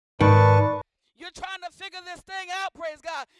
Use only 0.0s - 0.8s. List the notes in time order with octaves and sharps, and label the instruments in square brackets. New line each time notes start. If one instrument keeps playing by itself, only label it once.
[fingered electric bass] G#2 [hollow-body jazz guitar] D#3 [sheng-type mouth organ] B4 A5 C#6 [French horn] D5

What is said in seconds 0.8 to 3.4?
You're trying to figure this thing out, praise God.